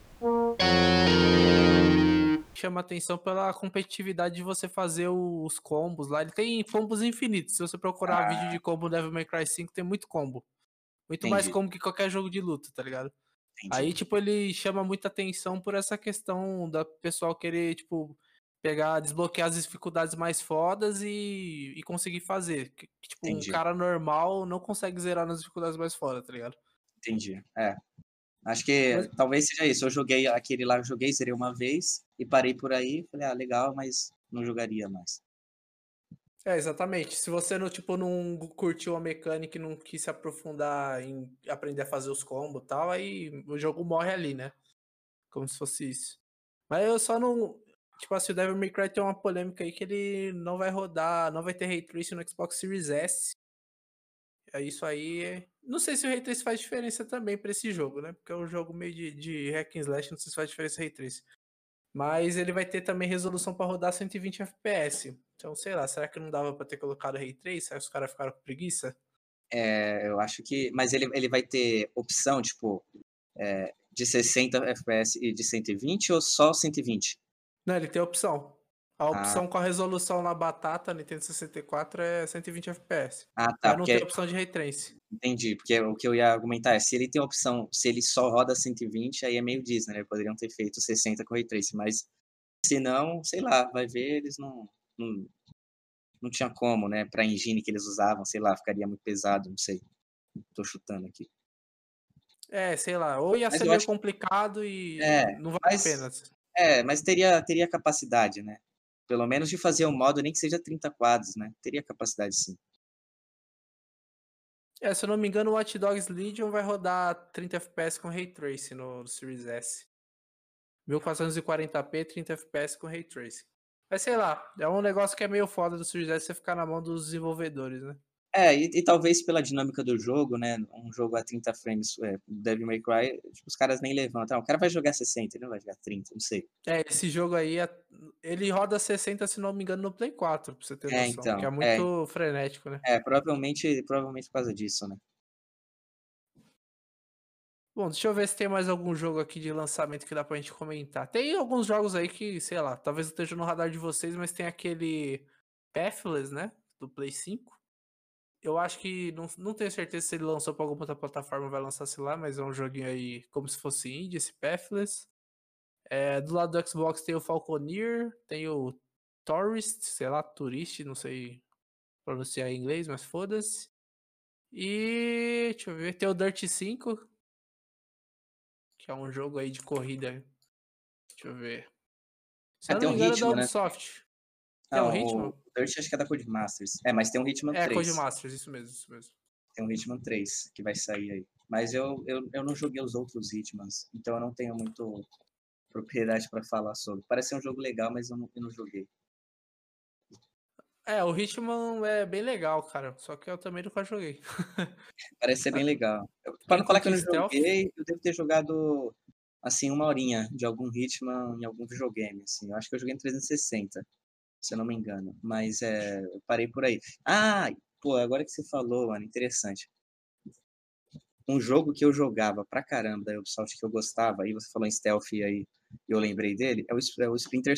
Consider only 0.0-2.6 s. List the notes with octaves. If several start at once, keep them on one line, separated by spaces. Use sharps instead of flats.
A#3
F2 C#5 F#5
D#4 A#4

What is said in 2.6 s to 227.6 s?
chama atenção pela competitividade de você fazer os combos lá. Ele tem combos infinitos. Se você procurar Ah. vídeo de combo Devil May Cry 5, tem muito combo. Muito mais Entendi. combo que qualquer jogo de luta, tá ligado? Entendi. Aí, tipo, ele chama muita atenção por essa questão da pessoal querer, tipo, pegar, desbloquear as dificuldades mais fodas e, e conseguir fazer. Que, tipo, Entendi. um cara normal não consegue zerar nas dificuldades mais fodas, tá ligado? Entendi. É. Acho que Mas- talvez seja isso. Eu joguei aquele lá, eu joguei, zerei uma vez e parei por aí. Falei, ah, legal, mas não jogaria mais. É, exatamente. Se você não, tipo, não curtiu a mecânica e não quis se aprofundar em aprender a fazer os combos e tal, aí o jogo morre ali, né? Como se fosse isso. Mas eu só não. Tipo assim, o Devil May Cry tem uma polêmica aí que ele não vai rodar, não vai ter Ray Tracing no Xbox Series S. É Isso aí. é- Não sei se o Ray Tracing faz diferença também pra esse jogo, né? Porque é um jogo meio de, de hack and slash, não sei se faz diferença Ray Tracing. Mas ele vai ter também resolução pra rodar 120 FPS. Então, sei lá, será que não dava pra ter colocado Ray Trace? Será que os caras ficaram com preguiça? É, eu acho que. Mas ele, ele vai ter opção, tipo, é, de 60 FPS e de 120 ou só 120? Não, ele tem opção. A Ah. opção com a resolução na batata Nintendo 64 é 120 FPS. Ah, Mas tá. não Porque, tem opção de Ray Trace. entendi. Porque o que eu ia argumentar é: se ele tem opção, se ele só roda 120, aí é meio Disney, né? Poderiam ter feito 60 com Ray Trace, mas se não, sei lá, vai ver, eles não. Não, não tinha como, né? Pra engine que eles usavam, sei lá, ficaria muito pesado, não sei. Tô chutando aqui. É, sei lá. Ou ia Mas ser meio acho- complicado e É, não vale mas- a pena. É, mas teria, teria capacidade, né? Pelo menos de fazer um modo, nem que seja 30 quadros, né? Teria capacidade sim. É, se eu não me engano, o Watch Dogs Legion vai rodar 30 FPS com Ray Tracing no, Series S. 1440p, 30 FPS com Ray Tracing. Mas sei lá, é um negócio que é meio foda do Series S você ficar na mão dos desenvolvedores, né? É, e, e, talvez pela dinâmica do jogo, né? Um jogo a 30 frames, é, Devil May Cry, tipo, os caras nem levantam. Ah, o cara vai jogar 60, ele não vai jogar 30, não sei. É, esse jogo aí, ele roda 60, se não me engano, no Play 4, pra você ter é, noção. Então, que é muito é, frenético, né? É, provavelmente, provavelmente por causa disso, né? Bom, deixa eu ver se tem mais algum jogo aqui de lançamento que dá pra gente comentar. Tem alguns jogos aí que, sei lá, talvez esteja no radar de vocês, mas tem aquele Pathless, né? Do Play 5 eu acho que não, não tenho certeza se ele lançou para alguma outra plataforma vai lançar se lá, mas é um joguinho aí como se fosse indie, esse Pathless. É, do lado do Xbox tem o Falconeer, tem o Tourist, sei lá, Tourist, não sei pronunciar em inglês, mas foda-se. E deixa eu ver, tem o Dirt 5, que é um jogo aí de corrida. Deixa eu ver. Se é, eu não me engano, ritmo, é da né? Tem um ritmo? O Dirt acho que é da Codemasters. É, mas tem um Hitman é, 3. É, Codemasters, isso mesmo, isso mesmo. Tem um Hitman 3 que vai sair aí. Mas eu, eu, eu não joguei os outros Hitmans, então eu não tenho muito propriedade para falar sobre. Parece ser um jogo legal, mas eu não, eu não joguei. É, o Hitman é bem legal, cara. Só que eu também nunca joguei. Parece ser bem legal. Para não falar que eu não joguei, eu devo ter jogado assim uma horinha de algum Hitman em algum videogame. Assim. Eu acho que eu joguei em 360 se eu não me engano. Mas é, eu parei por aí. Ah, pô, agora que você falou, mano, interessante. Um jogo que eu jogava pra caramba da Ubisoft que eu gostava, aí você falou em stealth e aí eu lembrei dele, é o, é o Splinter